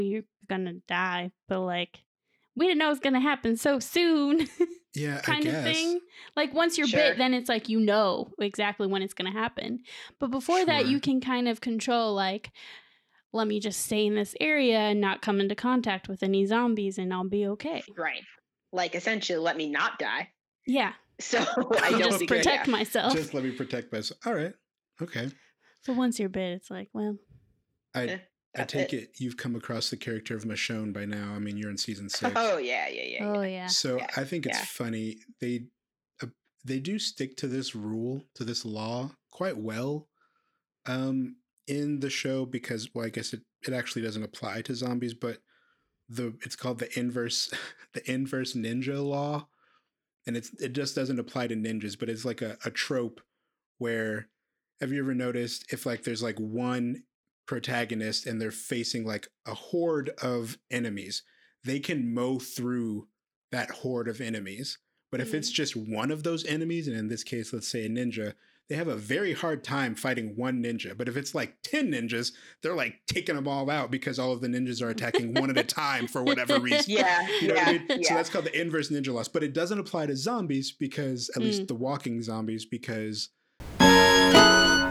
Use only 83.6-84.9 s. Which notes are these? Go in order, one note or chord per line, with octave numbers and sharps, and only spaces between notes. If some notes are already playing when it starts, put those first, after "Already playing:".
F#2 A#4 A5 G#6
E4 G#4 A4 F#6